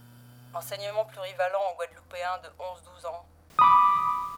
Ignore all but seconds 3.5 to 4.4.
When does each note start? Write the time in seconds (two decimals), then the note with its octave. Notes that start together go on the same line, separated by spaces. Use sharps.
3.59 D#6
3.61 B5
3.64 D6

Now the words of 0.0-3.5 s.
Enseignement plurivalent aux Guadeloupéens de 11-12 ans